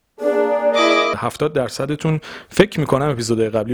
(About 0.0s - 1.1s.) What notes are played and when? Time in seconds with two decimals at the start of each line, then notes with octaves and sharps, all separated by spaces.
0.20 A#3 D4 G#4 D5
0.74 E4 D#5 D6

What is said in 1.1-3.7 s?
70 درصدتون فکر می‌کنم اپیزود قبلی